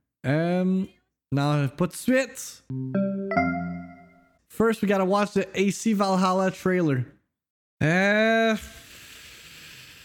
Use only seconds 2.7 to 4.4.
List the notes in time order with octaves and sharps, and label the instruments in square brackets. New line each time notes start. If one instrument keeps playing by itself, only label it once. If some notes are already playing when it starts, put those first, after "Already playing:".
Already playing: [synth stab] C3
G3
E5
F2 F5